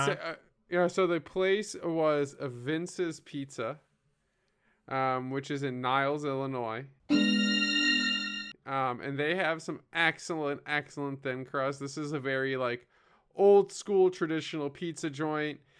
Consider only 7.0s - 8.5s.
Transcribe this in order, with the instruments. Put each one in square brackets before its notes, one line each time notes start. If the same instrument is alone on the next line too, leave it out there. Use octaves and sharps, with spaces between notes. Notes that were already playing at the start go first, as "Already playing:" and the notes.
[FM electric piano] G#3 B3 D4 [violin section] F6 A#6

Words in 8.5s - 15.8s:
Um, and they have some excellent, excellent thin crust. This is a very like old school traditional pizza joint.